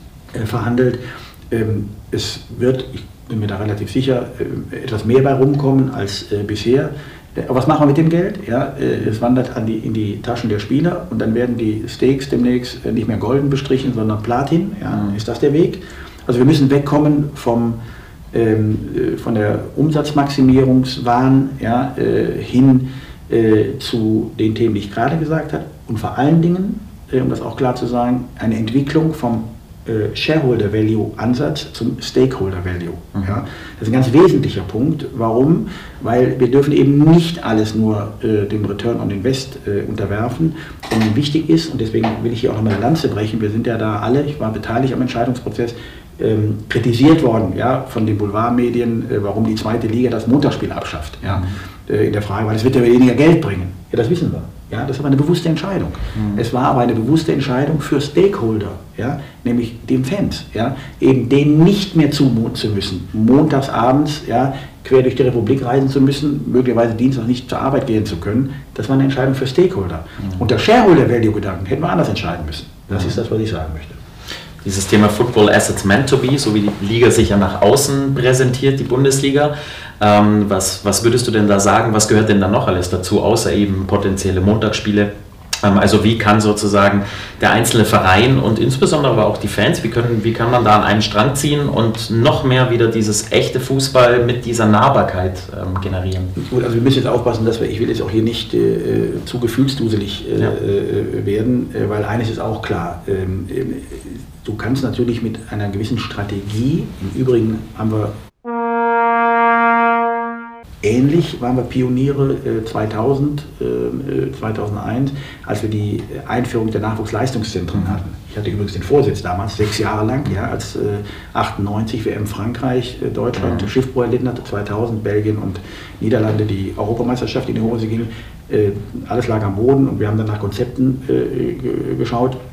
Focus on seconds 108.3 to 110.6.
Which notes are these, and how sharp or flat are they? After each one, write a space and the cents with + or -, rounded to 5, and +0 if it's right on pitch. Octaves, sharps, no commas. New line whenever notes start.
A#3 +0